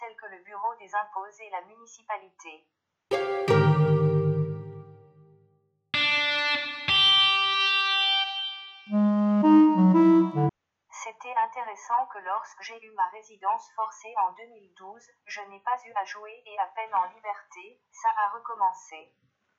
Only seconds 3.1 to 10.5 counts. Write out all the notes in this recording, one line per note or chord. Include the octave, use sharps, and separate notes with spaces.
G4 C#5 F5
G#2 D3 D#3 G4 A#4
D4
G4
G#3
D#4
F#3
E4
D3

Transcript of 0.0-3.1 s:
tels que le bureau des impôts et la municipalité.